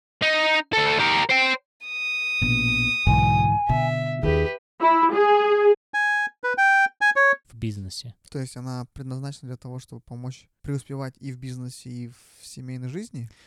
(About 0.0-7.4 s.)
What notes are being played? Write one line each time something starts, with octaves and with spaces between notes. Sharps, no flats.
D#4
D2 A4
G4 A#4
C5 G5
D#6
A#1 B2 D4
B1 G#2 D3 E3 G#5
B2 D3 E5
D#2 D#3 F4 G4 G#4 B4
E4
G#4
G#5
B4
G5
G#5
C#5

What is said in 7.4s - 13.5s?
в бизнесе. То есть она предназначена для того, чтобы помочь преуспевать и в бизнесе, и в семейной жизни?